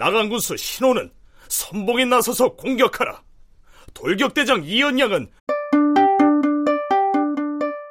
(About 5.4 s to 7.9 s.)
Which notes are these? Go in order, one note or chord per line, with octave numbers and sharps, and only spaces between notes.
D5
D4
G4
D4
D4
D5
G4
D4
D4
D5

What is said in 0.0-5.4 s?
나강군수 신호는 선봉에 나서서 공격하라. 돌격대장 이연양은